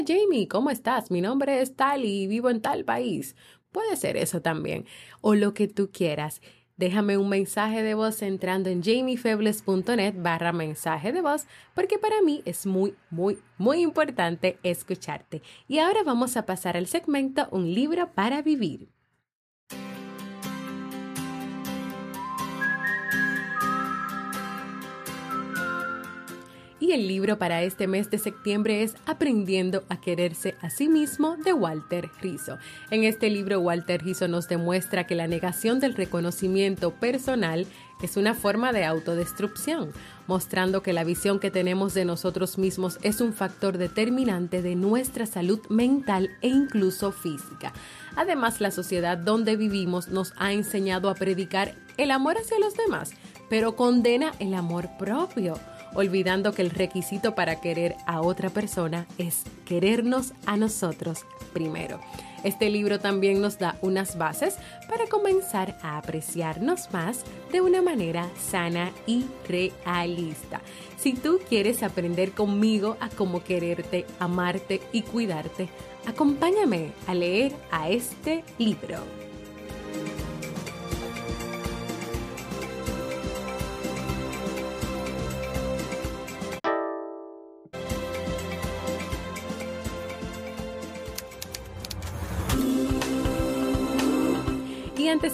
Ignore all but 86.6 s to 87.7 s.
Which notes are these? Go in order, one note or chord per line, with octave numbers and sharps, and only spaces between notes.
E4 G4 A4 D5 D#5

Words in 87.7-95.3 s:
Antes